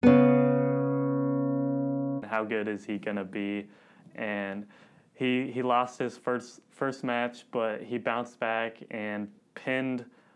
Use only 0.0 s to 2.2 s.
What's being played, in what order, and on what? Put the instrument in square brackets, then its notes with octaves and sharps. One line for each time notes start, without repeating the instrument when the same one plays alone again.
[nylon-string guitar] C#3 B3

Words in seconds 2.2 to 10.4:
How good is he gonna be? And he he lost his first first match, but he bounced back and pinned.